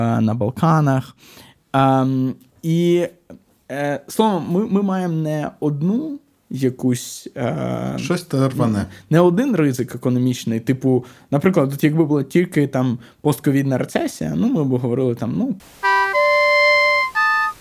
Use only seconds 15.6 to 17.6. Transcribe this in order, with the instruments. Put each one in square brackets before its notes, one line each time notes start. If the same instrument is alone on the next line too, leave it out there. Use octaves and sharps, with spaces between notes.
[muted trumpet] G4 [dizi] B5
[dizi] D5 [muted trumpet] C6
[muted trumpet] A5 [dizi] D#6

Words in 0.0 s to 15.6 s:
на Балканах. А, і е, словом, ми, ми маємо не одну якусь е, щось та рване. Не один ризик економічний. Типу, наприклад, от якби була тільки там постковідна рецесія, ну ми б говорили там, ну